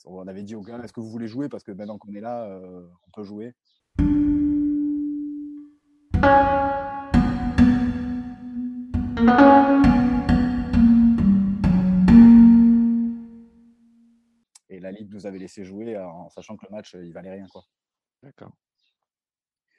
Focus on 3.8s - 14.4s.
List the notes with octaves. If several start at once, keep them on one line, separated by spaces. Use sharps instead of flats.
D4
B3
C#4
B3
B3
B3
A#3
B3
C#4
B3
B3
A#3
G3
F#3
A#3